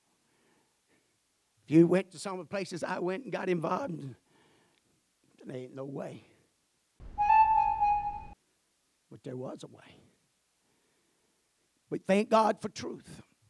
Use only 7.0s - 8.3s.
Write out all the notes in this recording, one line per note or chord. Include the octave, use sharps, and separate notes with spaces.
G#5
A5
G#5
G#5